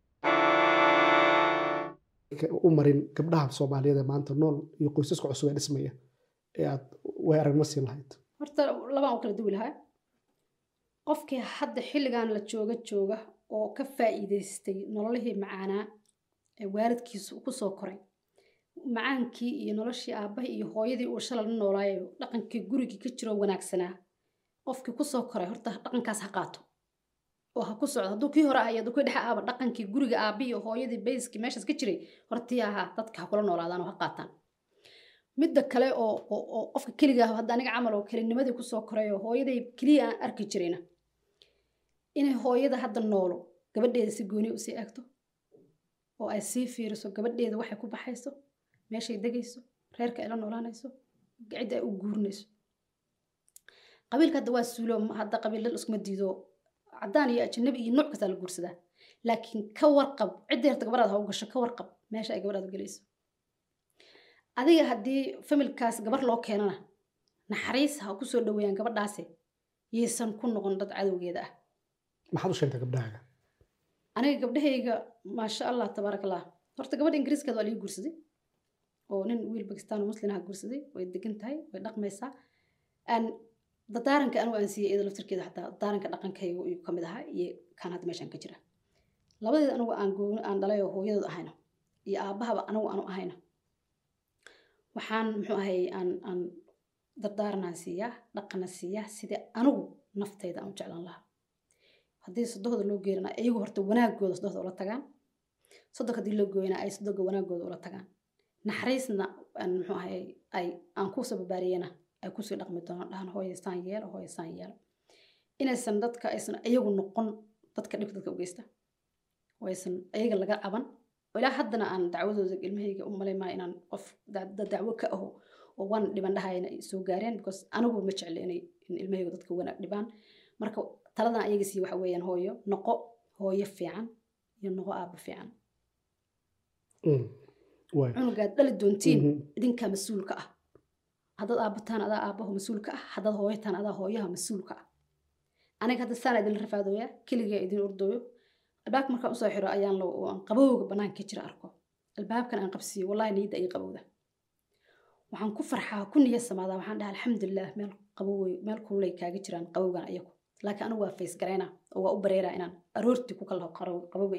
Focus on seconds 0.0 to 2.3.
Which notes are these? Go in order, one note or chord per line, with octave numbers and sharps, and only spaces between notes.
D3 D#3 F3 D4 E4 F#4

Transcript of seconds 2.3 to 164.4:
u marin gabdhaha soomaaliyeed ee maanta nool iyo qoysaska cusub ee dhismaya ee aad way aragma siin lahayd. Horta labaan u kala duwi lahaa qofkii hadda xilligan la jooga jooga oo ka faa'iidaystay nololihii macaanaa ee waalidkiisu ku soo koray. Macaankii iyo noloshii aabbaha iyo hooyadii uu shalal la noolaayo dhaqankii gurigii ka jiroo wanaagsanaa. Qofkii ku soo koray horta dhaqankaas ha qaato. Oo ha ku socdo hadduu kii hore ahay hadduu kii dhexe ahaba dhaqankii guriga aabbi hooyadii bayskii meeshaas ka jiray hortii ahaa dadka ha kula noolaadaan oo ha qaataan midda kale oo oo- qofka keliga ah hadda aniga camal oo kelinimadii ku soo koray oo hooyaday keliya aan arki jirayna inay hooyada hadda noolo gabadheeda si gooni u sii eegto oo ay sii fiiriso gabadheeda waxay ku baxayso meeshay degayso reerka ay la noolaanayso cidda ay u guurinayso qabiilka hadda waa suulo hadda qabiil dal iskuma diido. Caddaan iyo ajanabi iyo nooc kastaa la guursadaa. Laakiin ka warqab cidda yarta gabadhaad ha u gasho ka warqab meesha ay gabadhaad u gelayso adiga haddii familkaas gabar loo keenana naxariis ha ku soo dhaweeyaan gabadhaasi yaysan ku noqon dad cadowgeeda ah. Maxaad u sheegtaa gabdhahaaga? Aniga gabdhahayga maasha allah tabaaraka allah horta gabadha ingiriiskeeda waa laga guursaday. Oo nin wiil bakistaan oo muslim ah guursaday. Way degan tahay way dhaqmaysaa. Aan dadaaranka anigu aan siiyey iyada laftirkeeda xataa dadaaranka dhaqankayga iyuu ka mid ahaa iyo kan hadda meeshaan ka jira. Labadeed anigu aan gooni aan dhalay oo hooyadood ahayna. Iyo aabbahaba anigu aanu ahayna waxaan muxuu ahay aan aan dardaaranaan siiyaa dhaqana siiyaa sidii anigu naftayda aan u jeclaan lahaa. Haddii sodohda loo geerina iyagu horta wanaagooda sodohda ula tagaan. Sodonka haddii loo gooyana ay sodonka wanaagooda ula tagaan. Naxariisna muxuu ahay ay aan ku sababaariyana ay ku sii dhaqmi doonaan dhahan hooya saan yeelo hooya saan yeelo inaysan dadka aysan iyagu noqon dadka dhibka dadka u aysan iyaga laga caban ilaa haddana aan dacwadooda ilmahayga u malay maa inaan qof da- da- dacwo ka aho oo waan dhiban dhahayna ay soo gaareen because anigu ma jecli inay in ilmahayga dadka wanaag dhibaan marka taladan ayaga sii waxa weeyaan hooyo noqo hooyo fiican iyo noqo aabba fiican Mm. cunugaad dhali doontiin Mhm. idinkaa mas'uulka ah haddaad aabbataan adaa aabbaho mas'uulka ah haddaad hooyataan adaa hooyaha mas'uulka ah aniga hadda saan idinla rafaadooyaa keligaa idin ordooyo albaabka markaan u soo xiro ayaan qabowga banaanka ka jira arko. Albaabkan aan qabsiiyo wallahi niyadda ay qabowda. Waxaan ku farxaa ku niyad samaadaa waxaan dhaha alxamdulilah meel qabowey meel kululay kaaga jiraan qabowgan ayagu. Laakiin anigu waa fays garaynaa oo waa u bareeraa inaan aroortii ku kala qaro- qabowga